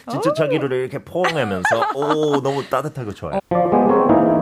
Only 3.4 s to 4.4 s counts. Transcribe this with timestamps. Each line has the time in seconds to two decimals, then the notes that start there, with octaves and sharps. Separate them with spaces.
3.51 F3 D5
3.72 G#3 B3 G4 G#4
3.89 C4 A#4 C#5
4.09 E3 A#3 D#4 E4